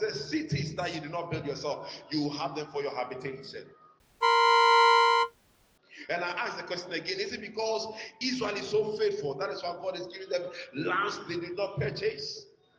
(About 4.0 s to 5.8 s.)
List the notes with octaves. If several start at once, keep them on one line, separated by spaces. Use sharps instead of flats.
A#4 B5 C6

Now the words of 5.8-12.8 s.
And I ask the question again Is it because Israel is so faithful? That is why God is giving them lands they did not purchase,